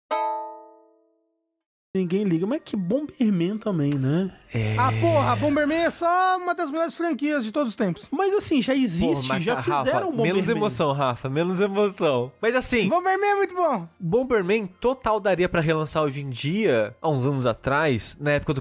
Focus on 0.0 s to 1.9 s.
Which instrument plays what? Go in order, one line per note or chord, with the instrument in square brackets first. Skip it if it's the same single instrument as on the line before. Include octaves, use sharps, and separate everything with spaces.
[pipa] E4 A4 D#5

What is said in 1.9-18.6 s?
e ninguém liga. Mas que Bomberman também, né? Ah, porra, Bomberman é só uma das melhores franquias de todos os tempos. Mas assim, já existe, mas, já Rafa, fizeram Bomberman. Menos emoção, Rafa, menos emoção. Mas assim, Bomberman é muito bom. Bomberman total daria pra relançar hoje em dia, há uns anos atrás, na época do